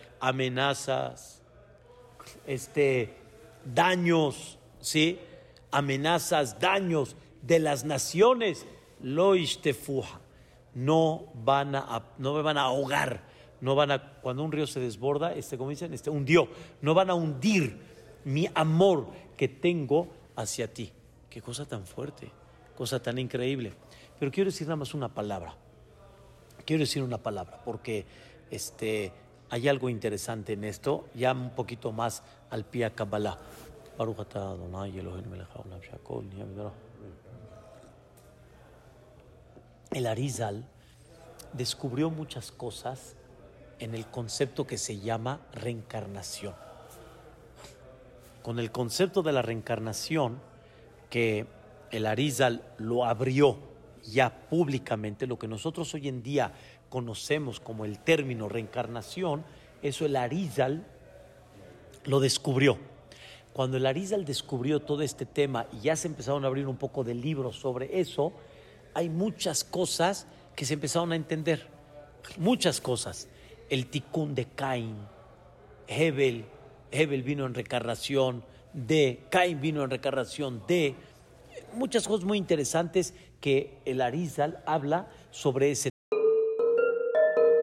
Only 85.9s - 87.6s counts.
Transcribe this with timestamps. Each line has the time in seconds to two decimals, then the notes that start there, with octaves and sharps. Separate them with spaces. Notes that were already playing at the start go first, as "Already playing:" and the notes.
86.12 A4
86.59 A#4
86.78 B4
87.15 D#5
87.37 A#4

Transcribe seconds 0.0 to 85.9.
amenazas, este, daños, ¿sí? Amenazas, daños de las naciones. Lo tefuja. No van a, no me van a ahogar. No van a, cuando un río se desborda, este, como dicen, este hundió. No van a hundir mi amor que tengo hacia ti. Qué cosa tan fuerte, cosa tan increíble. Pero quiero decir nada más una palabra. Quiero decir una palabra, porque este, hay algo interesante en esto, ya un poquito más al pie a Kabbalah. El Arizal descubrió muchas cosas en el concepto que se llama reencarnación. Con el concepto de la reencarnación, que el Arizal lo abrió ya públicamente, lo que nosotros hoy en día conocemos como el término reencarnación, eso el Arizal lo descubrió. Cuando el Arizal descubrió todo este tema y ya se empezaron a abrir un poco de libros sobre eso, hay muchas cosas que se empezaron a entender. Muchas cosas. El ticún de Caín, Hebel, Hebel vino en reencarnación de, Caín vino en reencarnación de, muchas cosas muy interesantes que el Arizal habla sobre ese